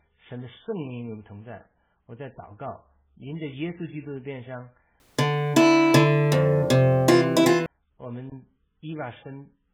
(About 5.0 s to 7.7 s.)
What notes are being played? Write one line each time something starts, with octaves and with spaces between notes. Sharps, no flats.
D3
D3 E4
D3
F2
C3
E3 F4
E4
E3 F4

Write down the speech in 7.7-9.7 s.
我们伊娃身